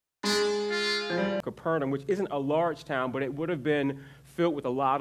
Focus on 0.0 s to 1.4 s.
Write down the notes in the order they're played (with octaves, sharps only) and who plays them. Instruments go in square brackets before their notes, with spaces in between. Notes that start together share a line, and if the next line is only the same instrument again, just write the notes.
[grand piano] G#3 [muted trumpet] D4
[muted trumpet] F4
[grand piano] F3
G3